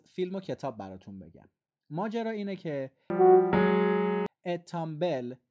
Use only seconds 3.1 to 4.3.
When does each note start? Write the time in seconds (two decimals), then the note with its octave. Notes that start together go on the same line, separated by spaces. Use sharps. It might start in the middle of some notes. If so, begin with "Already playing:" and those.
Already playing: F3 G3
3.19 F#4
3.53 F#3 G#3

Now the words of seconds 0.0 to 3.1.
فیلم و کتاب براتون بگم. ماجرا اینه که